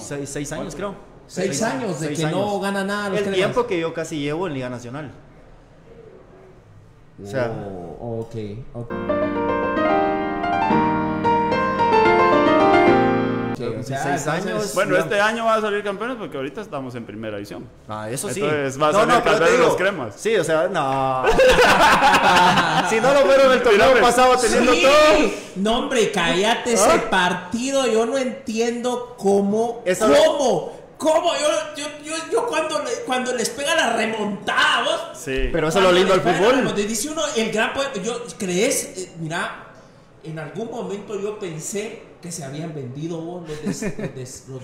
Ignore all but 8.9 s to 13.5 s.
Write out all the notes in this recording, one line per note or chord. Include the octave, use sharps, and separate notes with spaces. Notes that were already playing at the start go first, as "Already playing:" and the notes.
Already playing: G2 F3 A#3 C5
D4 D5
D4 D5
A#4
C5
C5
D#4 D#5
F5
G4 G5
F5
G5
A5
G2 D#3 A#3 A#4 A#5
A#4 A#5
C5 C6
A#4 A#5
A4 A5
F4 F5
C5
D4 D5
D#4 D#5
G4 G5
F4 F5
A#2 F3 C4 G4 G5